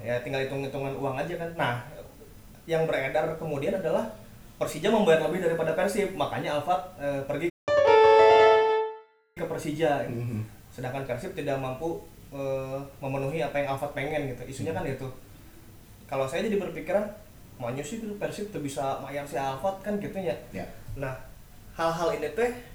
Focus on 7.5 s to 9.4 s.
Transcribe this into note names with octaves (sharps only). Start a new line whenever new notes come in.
D5
C#5
A4 A#4
C#5
E5
F5
E5